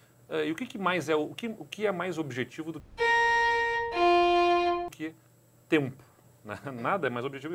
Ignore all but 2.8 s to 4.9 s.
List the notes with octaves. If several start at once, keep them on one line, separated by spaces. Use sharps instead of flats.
A#4
F4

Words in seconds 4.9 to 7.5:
que tempo? Né? Nada é mais objetivo.